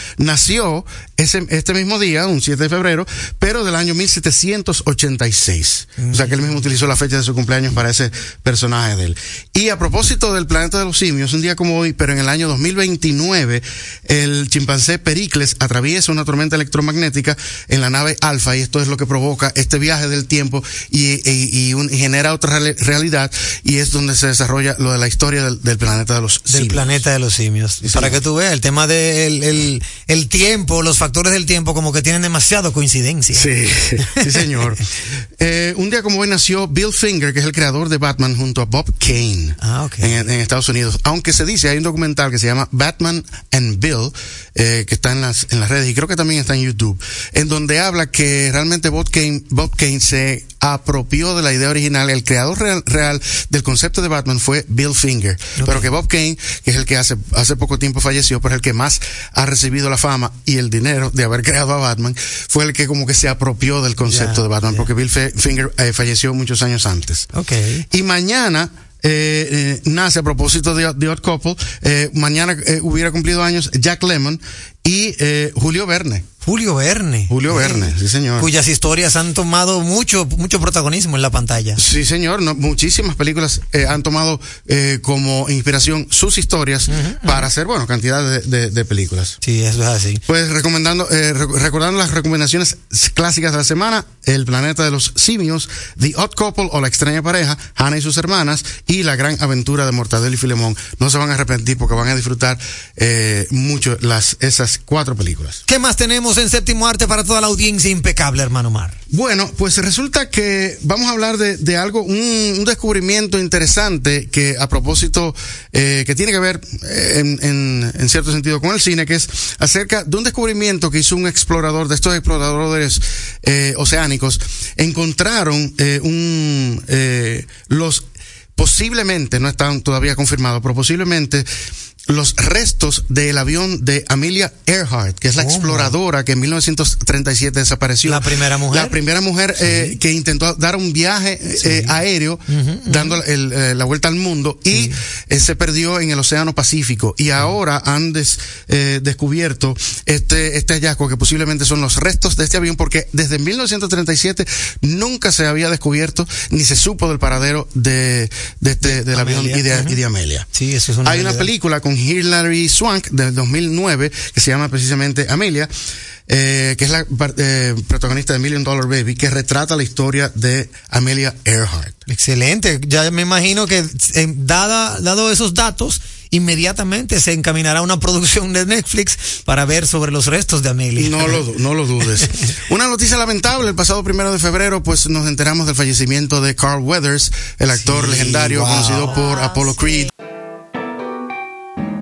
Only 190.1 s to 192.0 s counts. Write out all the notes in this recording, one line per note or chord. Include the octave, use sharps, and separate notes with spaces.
E3 G3 A3
A#2 B3 E4 A4 A#4 D5
F#4 G4 B4
F#4 G5
E3 G#3 A#3 D4 D#4 C#5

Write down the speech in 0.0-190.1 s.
nació ese, este mismo día, un 7 de febrero, pero del año 1786. O sea que él mismo utilizó la fecha de su cumpleaños para ese personaje de él. Y a propósito del planeta de los simios, un día como hoy, pero en el año 2029, el chimpancé Pericles atraviesa una tormenta electromagnética en la nave Alfa y esto es lo que provoca este viaje del tiempo y, un- genera otra reali- realidad y es donde se desarrolla lo de la historia del, del planeta de los Del simios. planeta de los simios. Para que tú veas, el tema del el, el tiempo, los factores del tiempo como que tienen demasiado coincidencia. Sí, sí señor. Eh, un día como hoy nació Bill Finger, que es el creador de Batman junto a Bob Kane en, en Estados Unidos. Aunque se dice, hay un documental que se llama Batman and Bill, eh, que está en las, en las redes y creo que también está en YouTube, en donde habla que realmente Bob Kane, Bob Kane se apropió de la idea original. El creador real, real del concepto de Batman fue Bill Finger, pero que Bob Kane, que es el que hace, hace poco tiempo falleció, pero es el que más ha recibido la fama y el dinero de haber creado a Batman, fue el que como que se apropió del concepto de Batman, porque Bill Fe- Finger eh, falleció muchos años antes. Ok. Y mañana, eh, eh, nace a propósito de, de Odd Couple. Mañana hubiera cumplido años Jack Lemmon y eh, Julio Verne. Julio Verne. Julio Verne, sí señor. Cuyas historias han tomado mucho, mucho protagonismo en la pantalla. Sí, señor. No, muchísimas películas eh, han tomado eh, como inspiración sus historias para hacer, bueno, cantidad de, de- de películas. Sí, eso es así. Pues recomendando, eh, rec- recordando las recomendaciones clásicas de la semana, El planeta de los simios, The Odd Couple o La extraña pareja, Hannah y sus hermanas y La gran aventura de Mortadelo y Filemón. No se van a arrepentir porque van a disfrutar eh, mucho las, esas cuatro películas. ¿Qué más tenemos en séptimo arte para toda la audiencia impecable, hermano Mar? Bueno, pues resulta que vamos a hablar de, algo, un, descubrimiento interesante que a propósito, eh, que tiene que ver eh, en, cierto sentido con el cine, que es acerca de un descubrimiento que hizo un explorador, de estos exploradores eh, oceánicos, encontraron un, los, posiblemente, no están todavía confirmados, pero posiblemente los restos del avión de Amelia Earhart, que es la exploradora que en 1937 desapareció. La primera mujer. La primera mujer eh, que intentó dar un viaje eh, aéreo, dando el, eh, la vuelta al mundo, y se perdió en el Océano Pacífico. Y ahora han des- descubierto este, este hallazgo, que posiblemente son los restos de este avión, porque desde 1937 nunca se había descubierto ni se supo del paradero de, de este, del avión y de, Ujú. y de Amelia. Sí, eso es una Hay una película con Hilary Swank del 2009 que se llama precisamente Amelia, eh, que es la eh, protagonista de Million Dollar Baby, que retrata la historia de Amelia Earhart. Excelente. Ya me imagino que eh, dada, dado esos datos, inmediatamente se encaminará una producción de Netflix para ver sobre los restos de Amelia. No lo, no lo dudes. Una noticia lamentable, el pasado primero de febrero, pues nos enteramos del fallecimiento de Carl Weathers, el actor Sí, legendario wow. conocido por Apollo Creed.